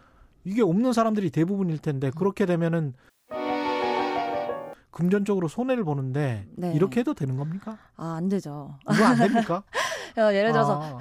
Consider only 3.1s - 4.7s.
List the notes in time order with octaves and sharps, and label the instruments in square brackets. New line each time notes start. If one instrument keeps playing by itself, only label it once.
[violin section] B3 D4 F#4 A#4 [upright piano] D#5
[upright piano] F#5
A5
G#5
G5
F5
D5
C#5